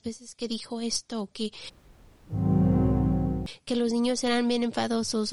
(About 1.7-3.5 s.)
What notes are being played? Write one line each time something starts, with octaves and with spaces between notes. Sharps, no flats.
B1 G#2 D#3 F#3 C4